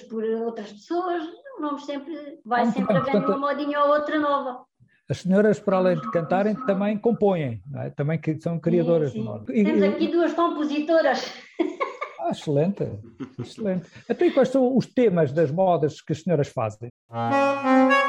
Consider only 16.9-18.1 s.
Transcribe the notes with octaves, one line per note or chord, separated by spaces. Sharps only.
A#2
C#4
C4
C#5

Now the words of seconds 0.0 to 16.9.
por outras pessoas, vamos sempre, vai Muito sempre havendo portanto, uma modinha ou outra nova. As senhoras, para além de cantarem, também compõem, é? também são criadoras sim, sim. de moda. Temos aqui duas compositoras. Ah, excelente, excelente. Então, e quais são os temas das modas que as senhoras fazem?